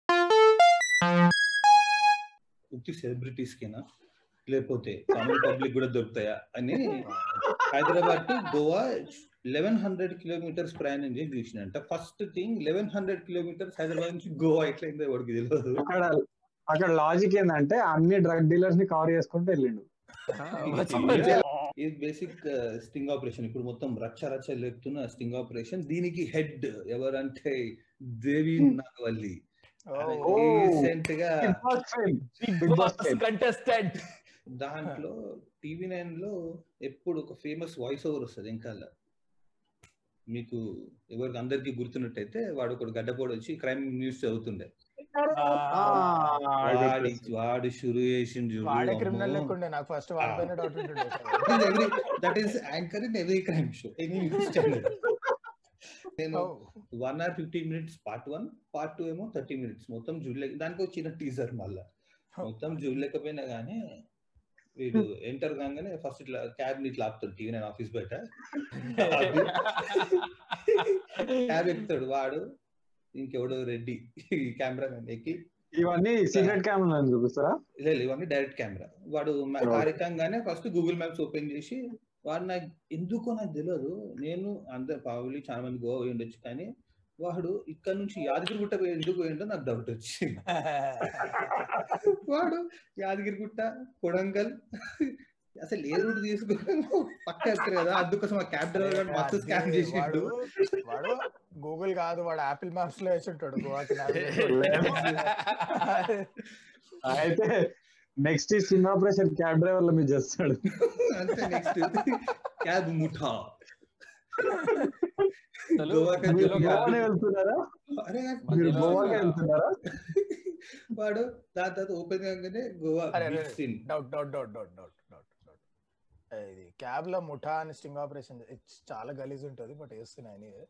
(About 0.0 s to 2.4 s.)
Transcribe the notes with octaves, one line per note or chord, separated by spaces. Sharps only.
F4
A4
F5
B6
F3
G#6
G#5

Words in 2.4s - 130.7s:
ఉత్తి సెలబ్రిటీస్ కేనా లేకపోతే కామన్ పబ్లిక్ కూడా దొరుకుతాయా అని Hyderabad to Goa eleven hundred kilometres ప్రయాణం చేసి చూసినంట first thing eleven hundred kilometres Hyderabad నుంచి గోవా ఎట్లయిందో ఎవరికి తెలియదు అక్కడ అక్కడ లాజిక్ ఏంటంటే అన్ని డ్రగ్ డీలర్స్ని కవర్ చేసుకుంటూ వెళ్ళిండు. ఇది బేసిక్ స్టింగ్ ఆపరేషన్ ఇప్పుడు మొత్తం రచ్చ రచ్చ లేపుతున్న స్టింగ్ ఆపరేషన్ దీనికి హెడ్ ఎవరంటే దేవి నాగవల్లి. ఓ, రీసెంట్గా. కంటెస్టెంట్ దాంట్లో టీవీ నైన్లో ఎప్పుడు ఒక ఫేమస్ వాయిస్ ఓవర్ వస్తుంది ఇంకా మీకు ఎవరికి అందరికి గుర్తున్నట్టయితే వాడు ఒకడు గడ్డపోడు వచ్చి క్రైమ్ న్యూస్ చదువుతుండే. వాడి వాడు షురు చేసిండు చూడు, వాడే అమ్మో. క్రిమినల్ లేకుండే నాకు ఫస్ట్ వాడిపైన డౌట్ ఉంటుండే. That is anchor in every crime show any news channel నేను one hour fifteen minutes part one part two ఏమో థర్టీ మినిట్స్ మొత్తం చూడలేక దానికి ఒక చిన్న టీజర్ మళ్ళా. మొత్తం చూడలేకపోయినా గానీ వీడు ఎంటర్ కాగానే ఫస్ట్ ఇట్లా క్యాబ్ ఇట్లా ఆపుతాడు. టీవీ నైన్ ఆఫీస్ బయట. క్యాబ్ ఎక్కుతాడు. వాడు ఇంకెవడో? రెడ్డి. కెమెరా ఎక్కి. ఇవన్నీ సీక్రెట్ కెమెరా చూపిస్తారా? లేదు ఇవన్నీ డైరెక్ట్ కెమెరా. వాడు. కారెక్కంగానే ఫస్ట్ గూగుల్ మ్యాప్స్ ఓపెన్ చేసి వాడు నాకు ఎందుకో నాకు తెలియదు నేను అంత పావులి చాలా మంది గోవా పోయి ఉండొచ్చు కానీ వాడు ఇక్కడ నుంచి యాదగిరిగుట్ట పోయి ఎందుకు పోయిండో నాకు డౌట్ వచ్చింది. వాడు యాదగిరిగుట్ట కొడంగల్ అసలు ఏ రూట్ తీసుకున్నాను. పక్క ఎత్తారు కదా అందుకోసం ఆ క్యాబ్ డ్రైవర్ గారు మస్తు స్కామ్ చేసిండు. వాడు వాడు గూగుల్ కాదు వాడు ఆపిల్ మ్యాప్స్లో వేసి ఉంటాడు గోవాకి అయితే నెక్స్ట్ ఈ సినిమా ఆపరేషన్ క్యాబ్ డ్రైవర్లో మీరు చేస్తాడు. అంతే నెక్స్ట్ క్యాబ్ ముఠా. వాడు దాని తర్వాత ఓపెన్ కాగానే Goa doubt doubt doubt doubt doubt doubt ఇది క్యాబ్లో ముఠా అని స్టింగ్ ఆపరేషన్ చాలా గలీజ్ ఉంటది బట్ వేస్తున్నాయి